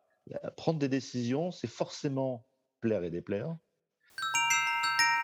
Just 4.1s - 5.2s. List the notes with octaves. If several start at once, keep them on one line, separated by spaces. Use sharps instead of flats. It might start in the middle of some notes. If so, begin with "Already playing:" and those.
E6 G6
A#5 D7 F7
E6 G6 C7 E7
A#5
E6 G6
A#5 A#6 D7